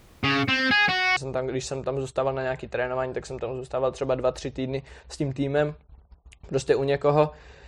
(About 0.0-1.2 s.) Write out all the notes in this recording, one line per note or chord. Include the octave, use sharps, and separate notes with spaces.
C#3
C4
G#4
F#4